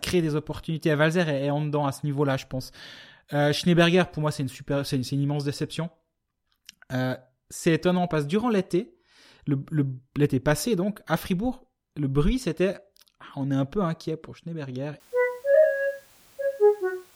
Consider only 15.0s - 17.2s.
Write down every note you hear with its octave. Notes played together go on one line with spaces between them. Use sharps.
B4
C#5
D#5
C#5
C#5
G#4
F#4